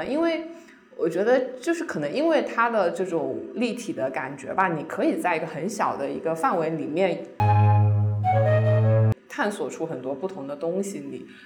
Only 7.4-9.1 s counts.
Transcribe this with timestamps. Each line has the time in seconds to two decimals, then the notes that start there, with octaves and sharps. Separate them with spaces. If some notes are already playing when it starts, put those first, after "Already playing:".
Already playing: G#2 G#5
8.24 A2 F#5
8.34 C#5
8.44 D#5
8.64 D#5
8.84 C#5